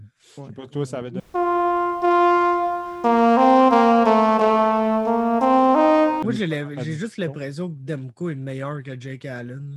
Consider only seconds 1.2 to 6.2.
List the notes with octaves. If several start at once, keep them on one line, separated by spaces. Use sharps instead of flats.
F4
F4
A#3
C4
A#3
A3
A3
A#3
C4
D#4